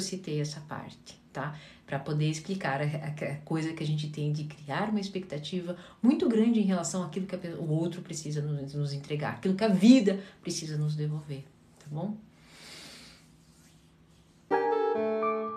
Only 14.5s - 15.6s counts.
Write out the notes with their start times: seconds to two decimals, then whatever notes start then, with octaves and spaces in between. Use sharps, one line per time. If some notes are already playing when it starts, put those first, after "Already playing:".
14.51 D4 G4 A#4 G#5
14.72 A4
14.95 A3
15.23 D6